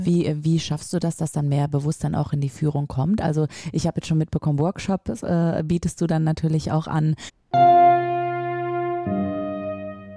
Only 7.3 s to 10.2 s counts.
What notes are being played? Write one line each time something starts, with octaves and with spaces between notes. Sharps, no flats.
C3 F4 F5
G2 D#5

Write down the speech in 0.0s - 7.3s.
Wie, äh, wie schaffst du das, dass dann mehr Bewusstsein auch in die Führung kommt? Also ich habe jetzt schon mitbekommen, Workshops äh, bietest du dann natürlich auch an.